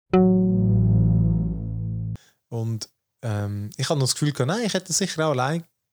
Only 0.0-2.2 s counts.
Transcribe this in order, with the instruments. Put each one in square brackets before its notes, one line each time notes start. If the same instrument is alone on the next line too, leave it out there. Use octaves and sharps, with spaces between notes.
[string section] A1 [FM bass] F#3